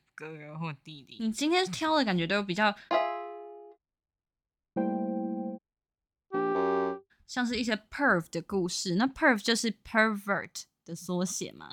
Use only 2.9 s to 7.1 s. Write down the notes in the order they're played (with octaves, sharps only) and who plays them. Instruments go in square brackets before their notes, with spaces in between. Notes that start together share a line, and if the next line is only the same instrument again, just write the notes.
[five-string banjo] F4 G#4 E5
[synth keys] G3 A3 A#3 E4 C5 G5
[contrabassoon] A#1 [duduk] G4
[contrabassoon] F#2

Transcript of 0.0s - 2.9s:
哥哥或弟弟？你今天挑的感觉都比较